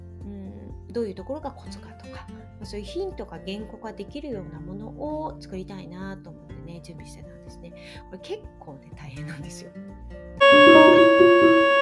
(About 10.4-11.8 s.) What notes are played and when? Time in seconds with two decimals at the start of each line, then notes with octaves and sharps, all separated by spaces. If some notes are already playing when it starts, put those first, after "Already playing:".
Already playing: C#5
10.52 D4
10.67 E4
10.75 D#4
10.87 F4
10.97 E4 C#5
11.20 F4
11.42 E4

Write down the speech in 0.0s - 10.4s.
うんどういうところがコツかとか、まあ、そういうヒントが言語化できるようなものを作りたいなと思ってね準備してたんですね。これ結構ね大変なんですよ。